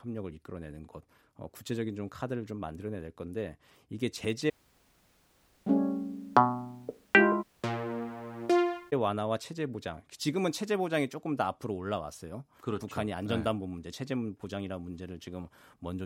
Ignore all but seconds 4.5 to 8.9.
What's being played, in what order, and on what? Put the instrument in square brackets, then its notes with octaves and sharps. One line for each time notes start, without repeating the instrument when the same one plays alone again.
[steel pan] G3 A3 C#4
[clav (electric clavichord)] B2
[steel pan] G#3 E4 F4 [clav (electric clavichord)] G4
[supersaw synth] A#2
F4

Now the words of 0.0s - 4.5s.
협력을 이끌어내는 것, 어, 구체적인 좀 카드를 좀 만들어내야 될 건데 이게 제재